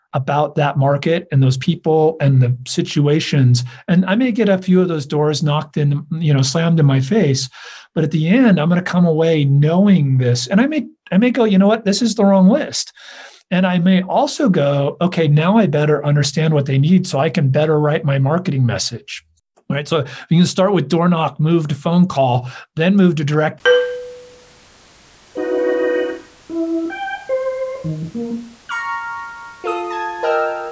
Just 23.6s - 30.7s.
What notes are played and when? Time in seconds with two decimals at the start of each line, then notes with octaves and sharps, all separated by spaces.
23.66 B4
25.37 C#4 D#4 E4 F#4 B4
26.50 E4
26.90 G5
27.29 C5
27.84 D#3
28.15 A#3
28.69 A#5 C#6 F6
29.64 F4 A4 D#6
29.90 A5 G#6
30.23 A#4 D#5 G5 E6 F6